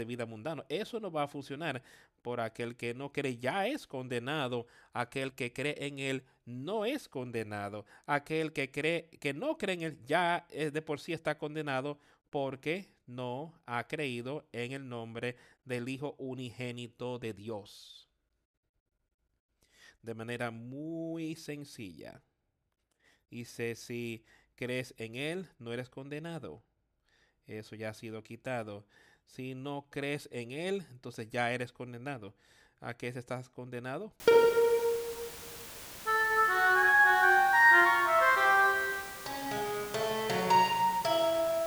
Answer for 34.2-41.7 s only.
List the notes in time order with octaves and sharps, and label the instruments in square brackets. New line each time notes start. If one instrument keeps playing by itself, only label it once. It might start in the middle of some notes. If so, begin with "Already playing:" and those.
[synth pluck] A#4
[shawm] A4
A4
F#4
G#5
F#4
G5
A#5
F4
C#6
E5
C5
G4
[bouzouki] C#4
G#3
A3
F#3
A#5
E4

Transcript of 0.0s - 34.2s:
vida mundano. Eso no va a funcionar por aquel que no cree ya es condenado, aquel que cree en él no es condenado, aquel que cree que no cree en él ya es de por sí está condenado porque no ha creído en el nombre del Hijo unigénito de Dios. De manera muy sencilla. Dice, si crees en Él, no eres condenado. Eso ya ha sido quitado. Si no crees en Él, entonces ya eres condenado. ¿A qué estás condenado?